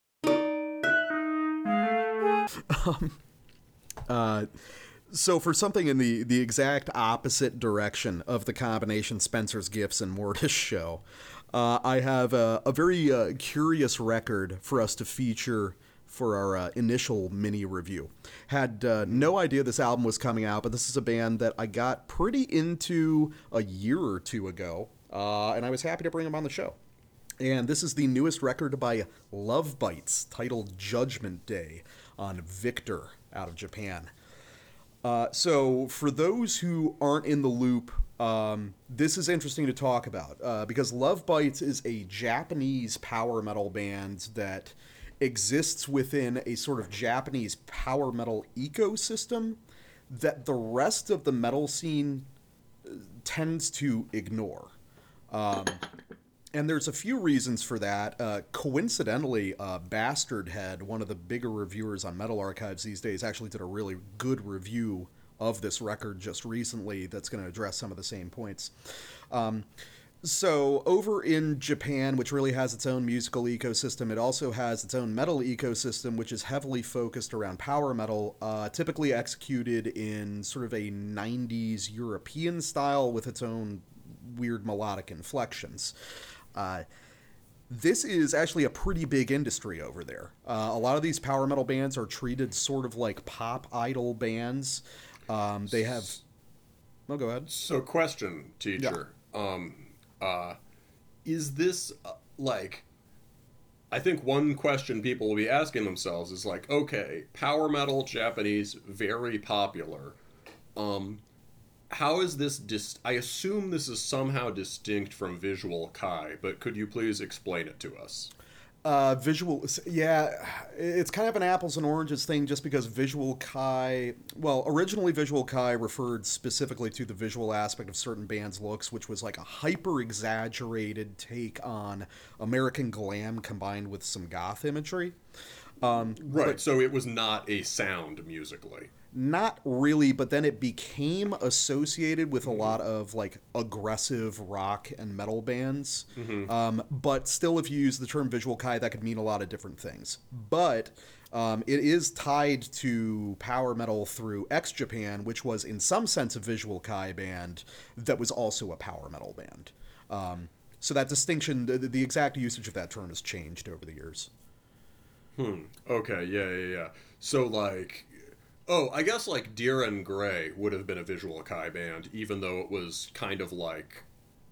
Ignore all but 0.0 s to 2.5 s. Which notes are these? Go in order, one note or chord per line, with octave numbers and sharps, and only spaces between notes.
D#4 D5
E5 F#6
D#4
G#3 F5
A3
G#4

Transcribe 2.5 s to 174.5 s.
Um, uh, so for something in the the exact opposite direction of the combination Spencer's Gifts and Mortis show, uh, I have a, a very uh, curious record for us to feature for our uh, initial mini review. Had uh, no idea this album was coming out, but this is a band that I got pretty into a year or two ago, uh, and I was happy to bring them on the show. And this is the newest record by Love Bites, titled Judgment Day, on Victor out of Japan. Uh, so, for those who aren't in the loop, um, this is interesting to talk about uh, because Love Bites is a Japanese power metal band that exists within a sort of Japanese power metal ecosystem that the rest of the metal scene uh, tends to ignore. Um, and there's a few reasons for that. Uh, coincidentally, uh, Bastard Head, one of the bigger reviewers on Metal Archives these days, actually did a really good review of this record just recently that's going to address some of the same points. Um, so, over in Japan, which really has its own musical ecosystem, it also has its own metal ecosystem, which is heavily focused around power metal, uh, typically executed in sort of a 90s European style with its own weird melodic inflections. Uh, this is actually a pretty big industry over there. Uh, a lot of these power metal bands are treated sort of like pop idol bands. Um, they have. Oh, go ahead. So, question, teacher. Yeah. Um, uh, is this uh, like I think one question people will be asking themselves is like, okay, power metal Japanese very popular. Um, how is this dis- I assume this is somehow distinct from Visual Kai, but could you please explain it to us? Uh, visual, yeah, it's kind of an apples and oranges thing just because Visual Kai, well, originally Visual Kai referred specifically to the visual aspect of certain bands' looks, which was like a hyper exaggerated take on American glam combined with some goth imagery. Um, right, so it was not a sound musically. Not really, but then it became associated with a lot of like aggressive rock and metal bands. Mm-hmm. Um, but still, if you use the term visual kai, that could mean a lot of different things. But um, it is tied to power metal through X Japan, which was in some sense a visual kai band that was also a power metal band. Um, so that distinction, the, the exact usage of that term has changed over the years. Hmm. Okay. Yeah. Yeah. Yeah. So like, oh, I guess like Dir en Grey would have been a visual Kai band, even though it was kind of like,